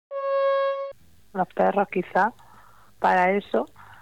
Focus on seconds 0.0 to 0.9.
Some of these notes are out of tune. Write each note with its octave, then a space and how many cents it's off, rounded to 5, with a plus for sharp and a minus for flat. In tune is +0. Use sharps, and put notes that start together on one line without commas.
C#5 -15